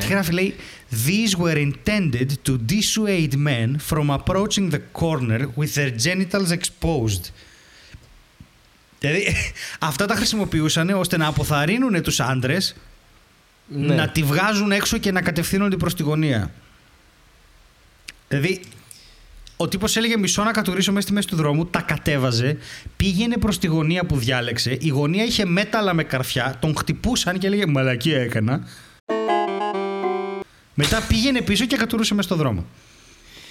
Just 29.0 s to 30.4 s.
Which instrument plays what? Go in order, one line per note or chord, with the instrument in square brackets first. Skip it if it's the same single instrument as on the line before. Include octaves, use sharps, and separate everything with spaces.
[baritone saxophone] A3 [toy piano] E4 E5
[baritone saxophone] G#3 [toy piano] F4 F5
[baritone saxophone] G3
G#3
G3
[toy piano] F#4 F#5